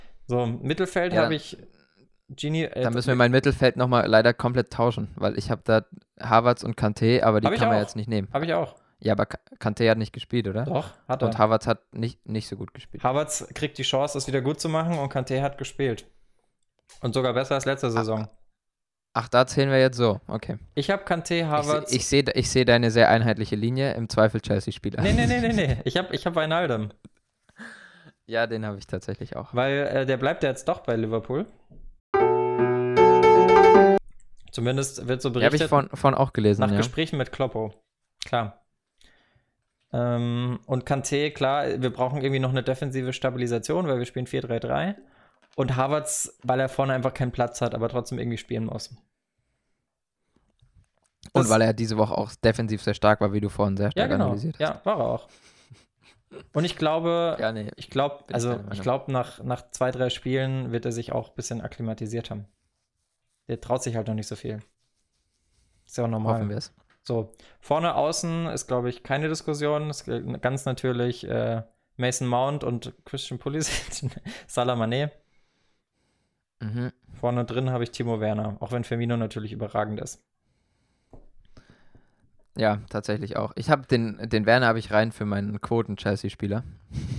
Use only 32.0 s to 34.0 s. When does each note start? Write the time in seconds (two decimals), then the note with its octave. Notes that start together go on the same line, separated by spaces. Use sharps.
32.14 G4
32.19 B2 A4
32.58 B2
32.97 F#3 A4
33.23 A4
33.35 F#3
33.48 A4
33.56 G4
33.63 A4
33.74 G3 G4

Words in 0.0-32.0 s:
So, Mittelfeld Ja, habe ich Genie. Äh, Dann müssen wir mein Mittelfeld nochmal leider komplett tauschen, weil ich habe da Havertz und Kanté, aber die kann man auch. jetzt nicht nehmen. Habe ich auch. Ja, aber Ka- Kanté hat nicht gespielt, oder? Doch, hat er. Und Havertz hat nicht, nicht so gut gespielt. Havertz kriegt die Chance, es wieder gut zu machen und Kanté hat gespielt. Und sogar besser als letzte Saison. Ach, da zählen wir jetzt so. Okay. Ich habe Kanté, Ich, Havertz. se- ich sehe ich seh deine sehr einheitliche Linie. Im Zweifel Chelsea-Spieler. nee, nee, nee, nee, nee. Ich habe ich hab Wijnaldum. Ja, den habe ich tatsächlich auch. Weil äh, der bleibt ja jetzt doch bei Liverpool.